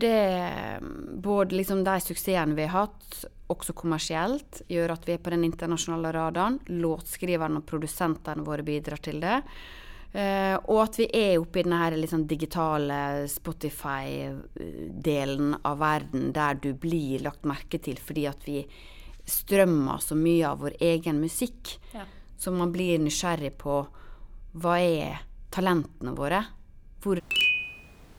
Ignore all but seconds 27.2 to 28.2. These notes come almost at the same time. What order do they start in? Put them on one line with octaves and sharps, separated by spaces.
E7 F#7 D#7